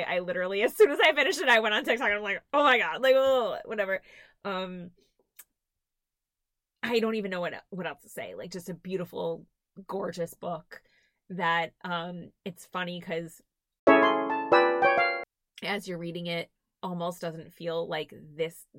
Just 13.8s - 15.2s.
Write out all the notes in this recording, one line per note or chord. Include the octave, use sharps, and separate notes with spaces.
C#4 E4 G#4 A4 C#5 E5
C6
A5
F4 B4 D5 G5 G#5 E6
C#5 G5
F5